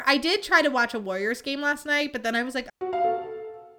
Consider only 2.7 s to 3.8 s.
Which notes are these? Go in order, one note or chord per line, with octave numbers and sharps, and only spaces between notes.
F#4
F5
A4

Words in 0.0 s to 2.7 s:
I did try to watch a Warriors game last night but then I was like